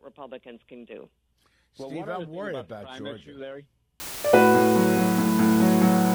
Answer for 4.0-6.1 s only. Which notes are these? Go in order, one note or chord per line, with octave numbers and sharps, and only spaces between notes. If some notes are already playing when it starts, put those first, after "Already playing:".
D5
A2 F#4 B4
A2
F#3
F#3
A2
A2
F#3
F#3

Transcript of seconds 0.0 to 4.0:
Republicans can do. Well, Steve, I'm worried about, about Georgia. Issue, Larry?